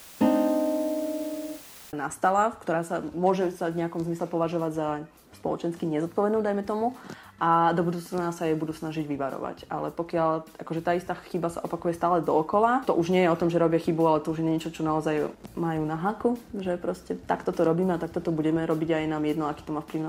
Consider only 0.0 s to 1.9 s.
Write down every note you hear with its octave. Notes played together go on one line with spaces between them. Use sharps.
C4 D4 D#4